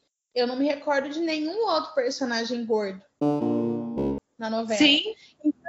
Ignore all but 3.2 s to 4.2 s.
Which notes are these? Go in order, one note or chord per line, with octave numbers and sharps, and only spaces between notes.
D3
A#2
C#2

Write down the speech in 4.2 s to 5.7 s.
na novela. Sim.